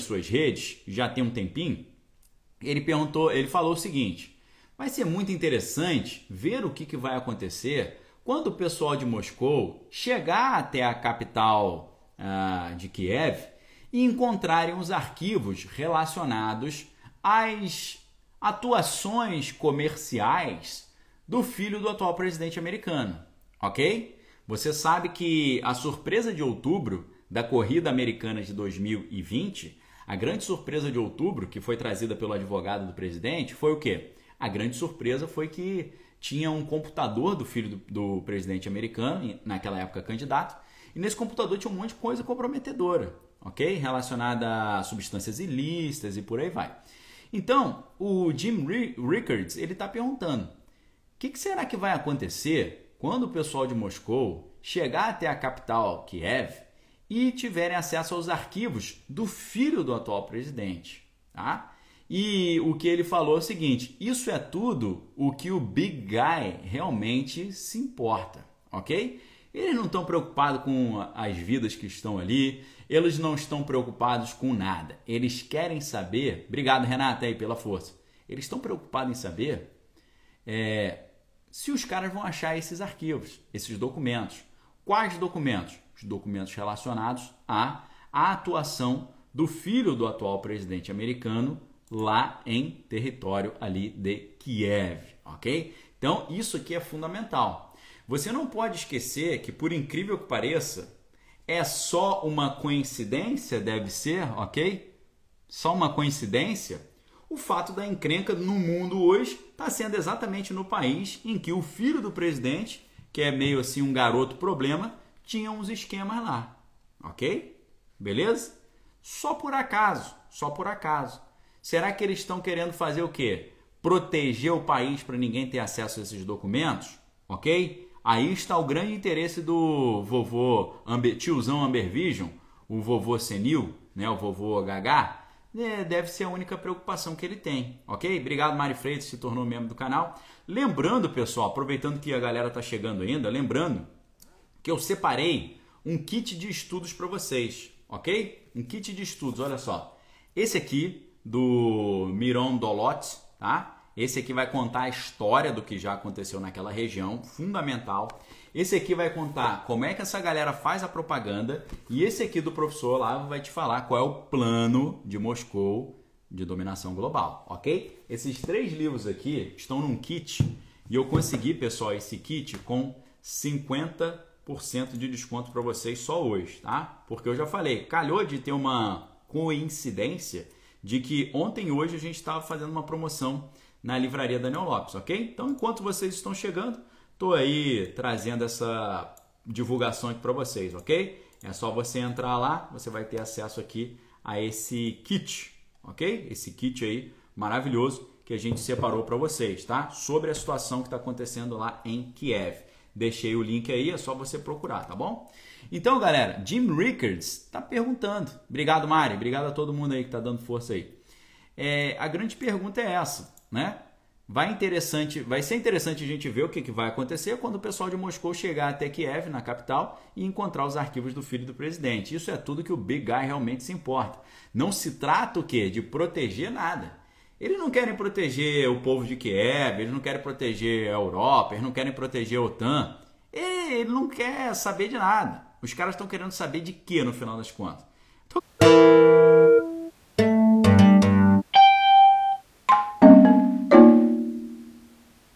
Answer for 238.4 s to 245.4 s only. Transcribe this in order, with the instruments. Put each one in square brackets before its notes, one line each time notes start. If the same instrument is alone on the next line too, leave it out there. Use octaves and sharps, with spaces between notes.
[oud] E3 [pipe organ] A#4
[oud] A3
G2
G3
G2
[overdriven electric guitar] G5
[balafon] G#5 C6
G3 A#3 C4 C#4 D#5
B3
A#3 B3 D#4 F4 C#5 D5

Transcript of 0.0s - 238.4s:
suas redes, já tem um tempinho, ele perguntou, ele falou o seguinte: Vai ser muito interessante ver o que, que vai acontecer quando o pessoal de Moscou chegar até a capital uh, de Kiev e encontrarem os arquivos relacionados às atuações comerciais do filho do atual presidente americano, ok? Você sabe que a surpresa de outubro da corrida americana de 2020, a grande surpresa de outubro que foi trazida pelo advogado do presidente foi o quê? A grande surpresa foi que tinha um computador do filho do, do presidente americano, naquela época candidato, e nesse computador tinha um monte de coisa comprometedora, ok? Relacionada a substâncias ilícitas e por aí vai. Então, o Jim Rickards ele está perguntando: o que, que será que vai acontecer quando o pessoal de Moscou chegar até a capital Kiev e tiverem acesso aos arquivos do filho do atual presidente? Tá? E o que ele falou é o seguinte: isso é tudo o que o Big Guy realmente se importa, ok? Eles não estão preocupados com as vidas que estão ali, eles não estão preocupados com nada. Eles querem saber. Obrigado, Renata, aí pela força. Eles estão preocupados em saber é, se os caras vão achar esses arquivos, esses documentos. Quais documentos? Os documentos relacionados a a atuação do filho do atual presidente americano lá em território ali de Kiev, ok? Então isso aqui é fundamental. Você não pode esquecer que, por incrível que pareça, é só uma coincidência, deve ser, ok? Só uma coincidência o fato da encrenca no mundo hoje está sendo exatamente no país em que o filho do presidente, que é meio assim um garoto problema, tinha uns esquemas lá, ok? Beleza? Só por acaso, só por acaso. Será que eles estão querendo fazer o quê? Proteger o país para ninguém ter acesso a esses documentos? Ok? Aí está o grande interesse do vovô Amber, tiozão Amber Vision, o vovô senil, né, o vovô HH, é, deve ser a única preocupação que ele tem, ok? Obrigado, Mari Freitas, se tornou membro do canal. Lembrando, pessoal, aproveitando que a galera está chegando ainda, lembrando que eu separei um kit de estudos para vocês, ok? Um kit de estudos, olha só. Esse aqui do Miron Dolot, tá? Esse aqui vai contar a história do que já aconteceu naquela região, fundamental. Esse aqui vai contar como é que essa galera faz a propaganda e esse aqui do professor Olavo vai te falar qual é o plano de Moscou de dominação global, ok? Esses três livros aqui estão num kit e eu consegui, pessoal, esse kit com 50% de desconto para vocês só hoje, tá? Porque eu já falei, calhou de ter uma coincidência de que ontem e hoje a gente estava fazendo uma promoção na livraria Daniel Lopes, ok? Então, enquanto vocês estão chegando, estou aí trazendo essa divulgação aqui para vocês, ok? É só você entrar lá, você vai ter acesso aqui a esse kit, ok? Esse kit aí maravilhoso que a gente separou para vocês, tá? Sobre a situação que está acontecendo lá em Kiev. Deixei o link aí, é só você procurar, tá bom? Então, galera, Jim Rickards está perguntando. Obrigado, Mari. Obrigado a todo mundo aí que está dando força aí. É, a grande pergunta é essa né? Vai interessante, vai ser interessante a gente ver o que, que vai acontecer quando o pessoal de Moscou chegar até Kiev, na capital, e encontrar os arquivos do filho do presidente. Isso é tudo que o Big Guy realmente se importa. Não se trata o quê? De proteger nada. Eles não querem proteger o povo de Kiev, eles não querem proteger a Europa, eles não querem proteger a OTAN. Ele não quer saber de nada. Os caras estão querendo saber de quê no final das contas? Estão